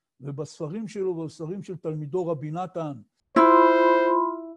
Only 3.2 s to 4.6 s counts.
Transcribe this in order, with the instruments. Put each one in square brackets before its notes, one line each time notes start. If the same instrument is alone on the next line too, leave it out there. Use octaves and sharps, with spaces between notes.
[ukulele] E4 [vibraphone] F4 B5 C6 [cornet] C5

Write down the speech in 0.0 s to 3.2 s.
ובספרים שלו ובספרים של תלמידו רבי נתן,